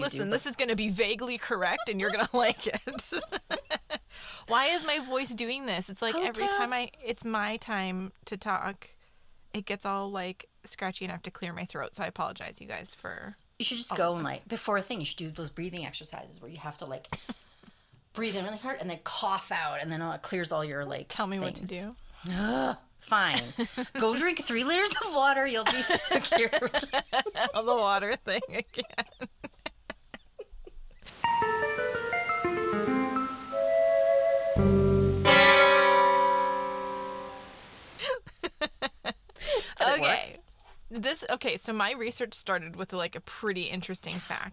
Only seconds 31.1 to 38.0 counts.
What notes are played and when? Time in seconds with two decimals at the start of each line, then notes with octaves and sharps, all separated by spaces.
31.24 A#5
31.42 A4
31.62 D5
31.78 B4
31.95 A#4
32.13 F5
32.29 E6
32.45 F4
32.57 A4
32.73 G#3
32.87 C4
33.16 E6
33.51 C#5 E5
34.56 F#1 G3
35.25 G3 C4 C#4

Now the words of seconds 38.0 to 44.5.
okay. This okay, so my research started with like a pretty interesting fact.